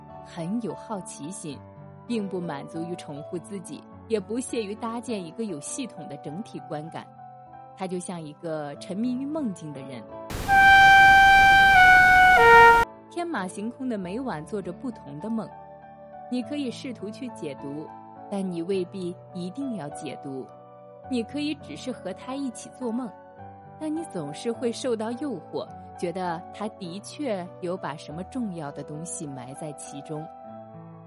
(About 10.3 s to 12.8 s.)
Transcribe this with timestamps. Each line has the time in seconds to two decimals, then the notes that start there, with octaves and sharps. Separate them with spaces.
10.50 G5
11.75 F#5
12.38 A#4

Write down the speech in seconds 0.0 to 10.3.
很有好奇心，并不满足于重复自己。也不屑于搭建一个有系统的整体观感，他就像一个沉迷于梦境的人，